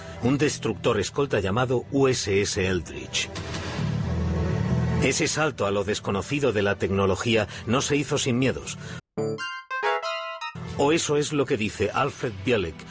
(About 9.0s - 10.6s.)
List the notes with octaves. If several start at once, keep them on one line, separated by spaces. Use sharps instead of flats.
A2 D3 D7
C6 F6 G6
C5
G#4 A#4 B4 C#5 E5 F5
E5 B5 C6 D#6 F6
A#5 D#6 E6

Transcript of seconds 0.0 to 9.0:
un destructor escolta llamado USS Eldridge. Ese salto a lo desconocido de la tecnología no se hizo sin miedos,